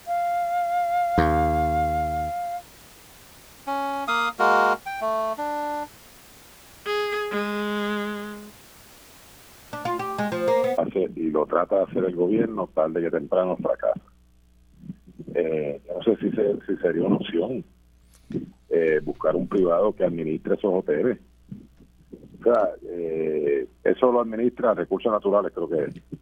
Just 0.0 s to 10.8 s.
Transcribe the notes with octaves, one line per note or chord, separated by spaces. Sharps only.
F5
D#2
C#4
A#3 F5 D#6
G#3 A#3 F#4 A#4
G5
A3
D4
G#4
G#3
D4
F4
G4
G#3
F3
A#3
B3